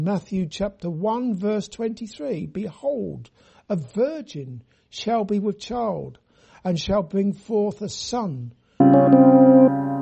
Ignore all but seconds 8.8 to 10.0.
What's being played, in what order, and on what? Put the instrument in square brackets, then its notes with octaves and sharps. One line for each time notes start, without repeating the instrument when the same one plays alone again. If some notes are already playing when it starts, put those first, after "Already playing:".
Already playing: [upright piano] C#3 G3 C4 F4
[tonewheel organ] C#4
C4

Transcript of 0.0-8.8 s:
Matthew chapter 1 verse 23. Behold, a virgin shall be with child and shall bring forth a son